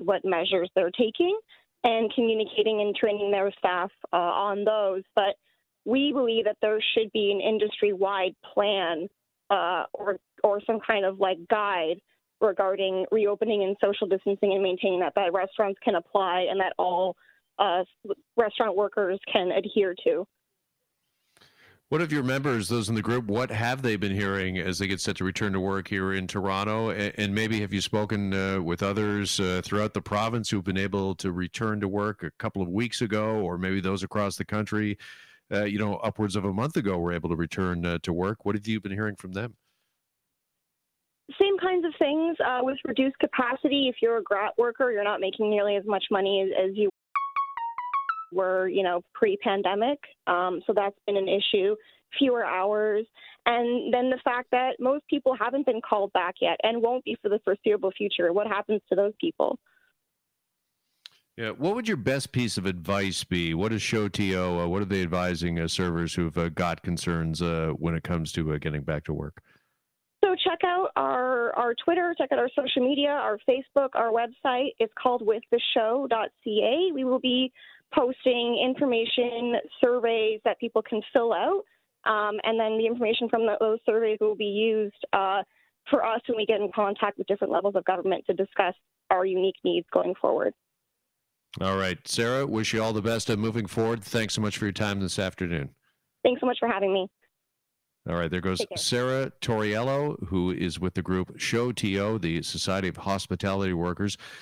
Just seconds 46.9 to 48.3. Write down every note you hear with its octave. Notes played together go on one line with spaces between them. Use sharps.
C#6
C#6
A#5
B5
C#6
E6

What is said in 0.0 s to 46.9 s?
what measures they're taking and communicating and training their staff uh, on those. But we believe that there should be an industry wide plan uh, or or some kind of like guide regarding reopening and social distancing and maintaining that that restaurants can apply and that all uh, restaurant workers can adhere to. What have your members, those in the group, what have they been hearing as they get set to return to work here in Toronto? And maybe have you spoken uh, with others uh, throughout the province who've been able to return to work a couple of weeks ago, or maybe those across the country? uh, you know, upwards of a month ago were able to return uh, to work. What have you been hearing from them? Same kinds of things uh, with reduced capacity. If you're a grat worker, you're not making nearly as much money as, as you